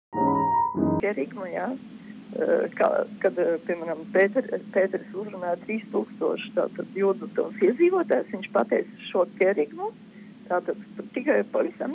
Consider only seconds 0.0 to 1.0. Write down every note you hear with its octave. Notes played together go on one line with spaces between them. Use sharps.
G#2 E3 G#3 C#4 A#5
B5
A#5
A#5
B5
F#2 E3 G#3 D#4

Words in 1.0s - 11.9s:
kerigma, jā, kā, kad, piemēram, Pēter, Pēteris uzrunāja 3000 tātad jūdu tos iedzīvotājs, viņš pateica šo kerigmu, tātad tikai pavisam